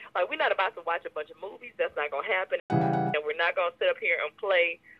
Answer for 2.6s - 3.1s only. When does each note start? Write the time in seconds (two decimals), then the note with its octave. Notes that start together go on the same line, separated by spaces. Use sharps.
2.70 C#3 E3 G3 F#5
2.81 G5
2.93 F#5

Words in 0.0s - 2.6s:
like, we're not about to watch a bunch of movies. That's not going to happen.